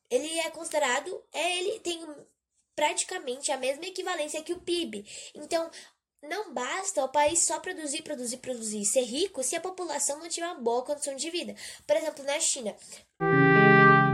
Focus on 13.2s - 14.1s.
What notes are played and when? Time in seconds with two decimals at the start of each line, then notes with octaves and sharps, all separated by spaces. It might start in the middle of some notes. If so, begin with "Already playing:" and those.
Already playing: E3 G4
13.33 C#3
13.56 G#3
13.79 G#3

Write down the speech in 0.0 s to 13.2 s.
Ele é considerado, é, ele tem praticamente a mesma equivalência que o PIB. Então, não basta o país só produzir, produzir, produzir, ser rico se a população não tiver uma boa condição de vida. Por exemplo, na China,